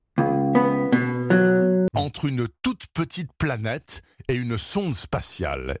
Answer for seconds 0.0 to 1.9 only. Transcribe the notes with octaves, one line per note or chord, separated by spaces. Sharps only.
C#2
B3
B2
F#3